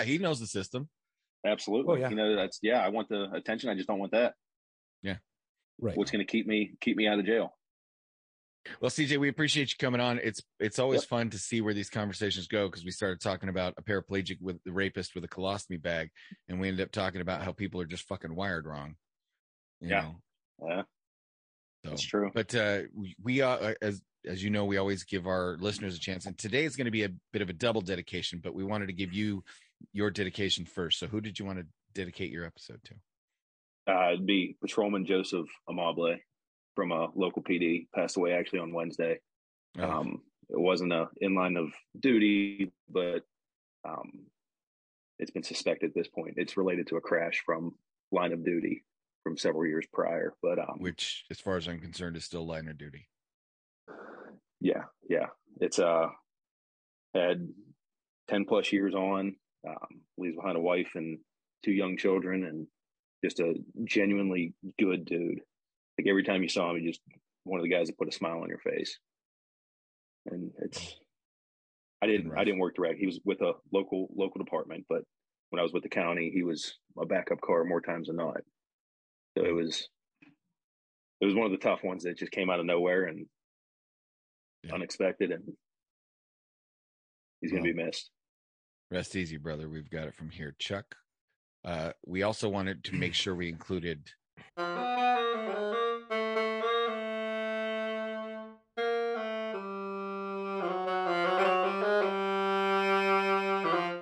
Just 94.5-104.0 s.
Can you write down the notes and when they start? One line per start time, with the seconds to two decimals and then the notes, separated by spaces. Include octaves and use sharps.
94.58 F3
94.77 B3
94.97 B3
95.15 A#3
95.34 A3
95.48 G3
95.54 G#3
95.72 A#3
96.11 A3
96.36 A3
96.61 A#3
96.87 A3
98.78 A#3
99.15 A3
99.54 G3
100.61 F3
100.68 F#3
100.86 F#3
101.06 F3
101.25 F#3
101.38 G3
101.44 F#3
101.63 G3
101.82 G#3
102.01 G3
103.64 E3
103.73 F3